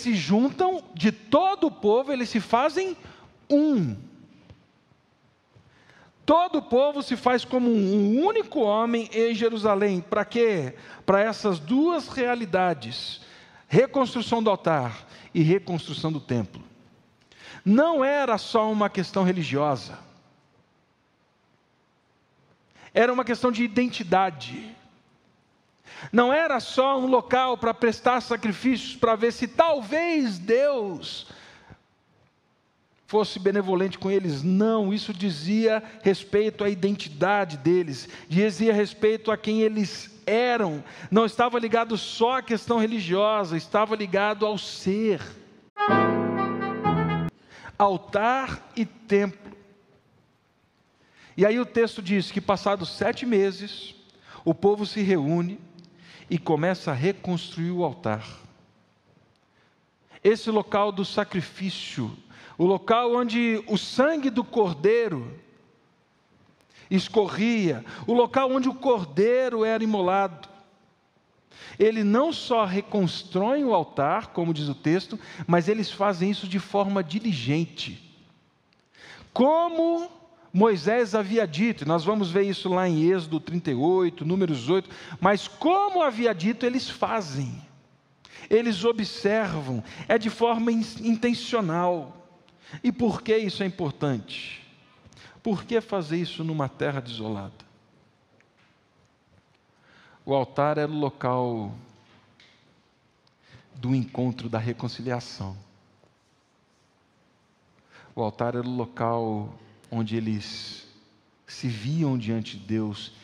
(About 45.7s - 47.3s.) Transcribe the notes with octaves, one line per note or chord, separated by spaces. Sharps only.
G#4
A2 F3 G#3 B3 E4 G4
G4
G4
E2 C3 E3 G#4
A4
G#4